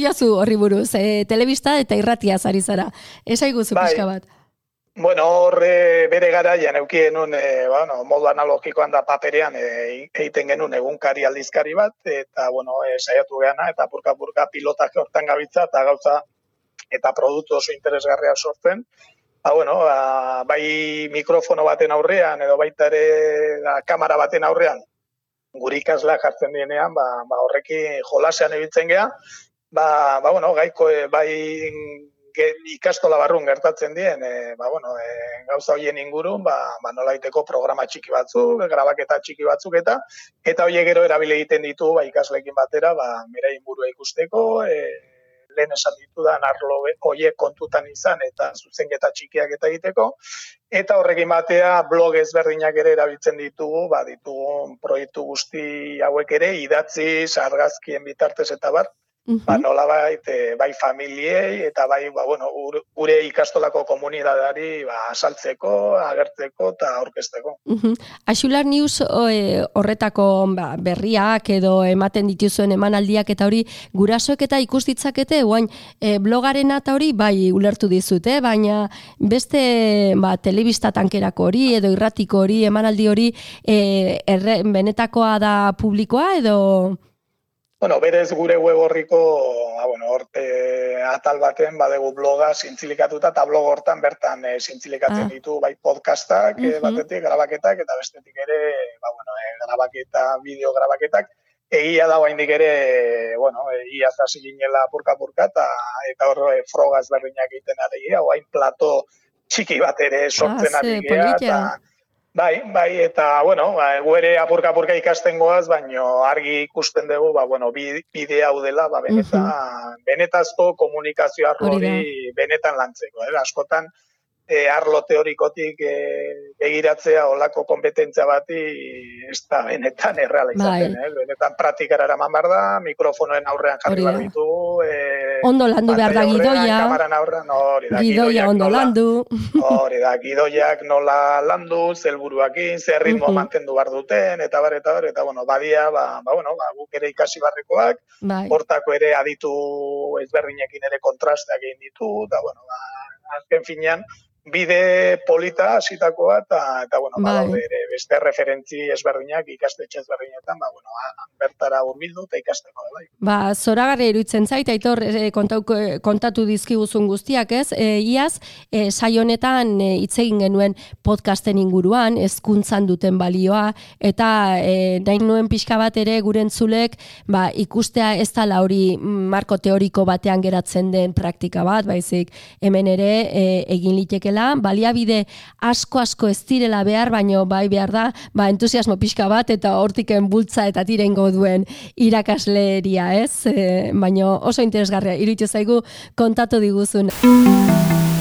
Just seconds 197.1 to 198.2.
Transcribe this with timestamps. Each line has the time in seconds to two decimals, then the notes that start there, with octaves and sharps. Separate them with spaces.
197.23 B3
197.46 G3
197.68 E3
197.90 E3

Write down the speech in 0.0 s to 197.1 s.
jazu horri buruz, e, telebista eta irratia zari zara. Esa iguzu bai. pixka bat. Bueno, horre bere garaian eukien un, e, bueno, modu analogikoan da paperean e, egiten genuen egunkari aldizkari bat, eta, bueno, e, saiatu geana, eta purka-purka pilotak hortan gabitza, eta gauza, eta produktu oso interesgarria sortzen, Ba, bueno, ba, bai mikrofono baten aurrean edo baita ere da, kamera baten aurrean guri ikasla jartzen dienean, ba, ba horrekin jolasean ibiltzen gea, ba, ba bueno, gaiko e, bai ge, ikastola barrun gertatzen dien, e, ba, bueno, e, gauza hoien ingurun, ba, ba nolaiteko programa txiki batzuk, grabaketa txiki batzuk eta eta hoiek gero erabile egiten ditu ba ikasleekin batera, ba mera ingurua ikusteko, e, lehen esan ditudan arlo hoiek kontutan izan eta zuzenketa txikiak eta egiteko. Eta horrekin batea blog ezberdinak ere erabiltzen ditugu, ba ditugun proiektu guzti hauek ere idatzi argazkien bitartez eta bar -hmm. ba, nola eh, bai familiei eta bai ba, bueno, gure ikastolako komunidadari ba, asaltzeko, agertzeko eta aurkezteko. Mm. Axular News e, horretako ba, berriak edo ematen dituzuen emanaldiak eta hori gurasoek eta ikustitzakete guain e, blogaren eta hori bai ulertu dizute, baina beste ba, telebista tankerako hori edo irratiko hori emanaldi hori e, erre, benetakoa da publikoa edo... Bueno, berez gure web horriko, ba, bueno, orte atal baten badegu bloga zintzilikatuta, eta blog hortan bertan e, zintzilikatzen Ah. ditu bai podcastak, e, Mhm. batetik, grabaketak, eta bestetik ere, ba, bueno, e, grabaketa, bideo grabaketak, egia da oraindik ere, bueno, e, ia zasi ginela purka-purka, eta, eta hor e, froga ezberdinak egiten ari orain plato txiki bat ere sortzen Ah, ari polita. eta, Bai, bai, eta, bueno, ba, gu ere apurka-apurka ikasten goaz, baino argi ikusten dugu, ba, bueno, bi- bide hau dela, ba, beneta, benetazko komunikazio arlo Hori da. hori benetan lantzeko, eh? askotan, e, arlo teorikotik e, begiratzea olako kompetentzia bati ez da benetan erreala izaten, Bai. eh? benetan praktikara eraman behar da, mikrofonoen aurrean jarri behar da. ditugu, e, Ondo landu behar da gidoia, Kamaran aurrean, hori da, gidoia ondo nola- landu. Hori da, gidoiak nola landu, zelburuakin, zer ritmo Mhm. mantendu behar duten, eta bar, eta bar, eta bueno, badia, ba, ba, bueno, ba, guk ere ikasi barrekoak, Bai. hortako ere aditu ezberdinekin ere kontrasteak egin ditu, eta bueno, ba, azken finean, bide polita hasitakoa eta eta bueno, Bai. badaude ere beste referentzi ezberdinak ikastetxe ezberdinetan, ba bueno, a- bertara hurbildu eta ikasteko bai. Ba, zoragarri iruditzen zait, aitor e, kontauko- kontatu dizkiguzun guztiak, ez? E, iaz, e, saio honetan e, hitz egin genuen podcasten inguruan, hezkuntzan duten balioa, eta e, nahi nuen pixka bat ere gure entzulek, ba, ikustea ez da hori marko teoriko batean geratzen den praktika bat, baizik hemen ere e, egin litekela, baliabide asko-asko ez direla behar, baino bai behar da, ba, entusiasmo pixka bat, eta hortiken bultza eta tirengo duen irakasleria, ez? E, baino oso interesgarria, iruditu zaigu kontatu diguzun